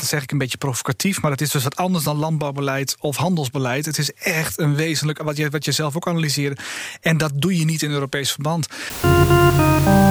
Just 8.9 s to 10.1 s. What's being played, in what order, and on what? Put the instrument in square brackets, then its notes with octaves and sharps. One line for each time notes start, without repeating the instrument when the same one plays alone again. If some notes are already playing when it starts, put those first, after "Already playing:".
[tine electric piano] G1 F2 C#3 [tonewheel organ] F4
[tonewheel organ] F4
D#4
G3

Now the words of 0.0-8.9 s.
Dat zeg ik een beetje provocatief, maar het is dus wat anders dan landbouwbeleid of handelsbeleid. Het is echt een wezenlijk, wat je, wat je zelf ook analyseerde. En dat doe je niet in Europees verband.